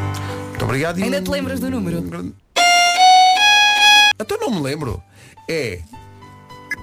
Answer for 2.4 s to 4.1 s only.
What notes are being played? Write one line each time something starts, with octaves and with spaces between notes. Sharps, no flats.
F5
F#5
G#5
G#5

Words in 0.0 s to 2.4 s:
Muito obrigado. e Ainda um- te lembras do número?